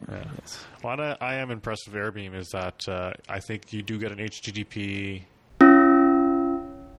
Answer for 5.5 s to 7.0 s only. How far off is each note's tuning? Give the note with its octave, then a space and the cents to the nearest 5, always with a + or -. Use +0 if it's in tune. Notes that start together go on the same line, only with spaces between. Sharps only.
C#4 +0 F4 -40 E6 -30